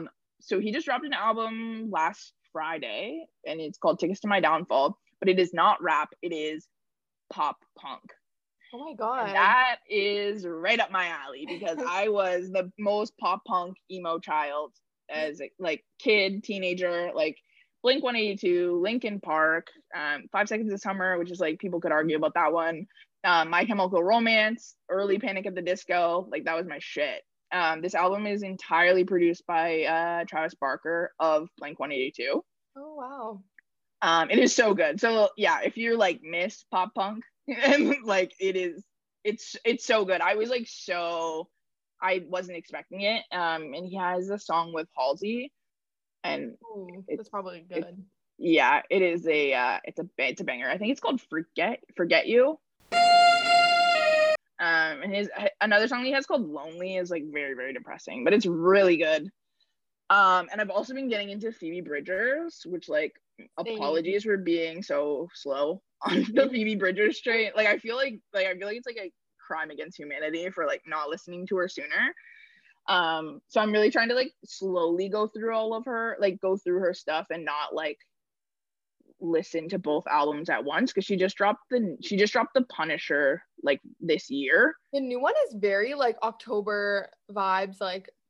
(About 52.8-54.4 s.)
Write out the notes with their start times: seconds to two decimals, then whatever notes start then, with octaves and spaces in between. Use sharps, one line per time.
52.92 F5
53.45 F5
53.95 D#5